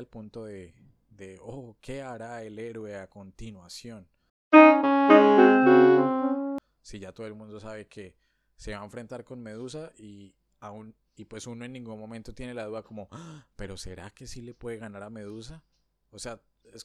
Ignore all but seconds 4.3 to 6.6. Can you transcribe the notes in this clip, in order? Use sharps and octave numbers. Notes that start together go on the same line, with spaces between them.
C#4 D#4
C#4
G#3 D#4
C4 F#4
C#3 F#4
C4
C#4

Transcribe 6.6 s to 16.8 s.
Si ya todo el mundo sabe que se va a enfrentar con Medusa y aún, y pues uno en ningún momento tiene la duda como, ah, pero ¿será que sí le puede ganar a Medusa? O sea, es